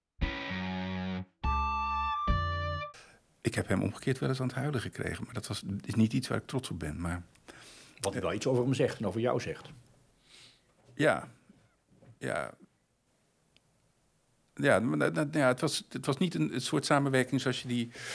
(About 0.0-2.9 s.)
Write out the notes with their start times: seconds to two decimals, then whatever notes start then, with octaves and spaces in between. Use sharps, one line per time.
0.22 C#4 E4 B4
0.50 F#2
1.44 C#2 A5 D6
2.28 F2 D3 D5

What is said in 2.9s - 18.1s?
Ik heb hem omgekeerd wel eens aan het huilen gekregen. Maar dat was, is niet iets waar ik trots op ben. Maar, Wat wel iets over hem zegt en over jou zegt. Ja, ja. Ja, ja het, was, het was niet een, soort samenwerking zoals je die